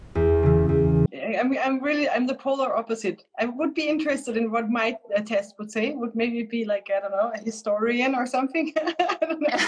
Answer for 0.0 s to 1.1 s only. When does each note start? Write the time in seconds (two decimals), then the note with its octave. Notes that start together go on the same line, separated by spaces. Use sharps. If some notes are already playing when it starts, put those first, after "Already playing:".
0.15 E2
0.43 C#3 E3
0.69 E2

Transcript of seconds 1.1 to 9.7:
I'm, I'm really, I'm the polar opposite. I would be interested in what my uh, test would say. Would maybe be like, I don't know, a historian or something.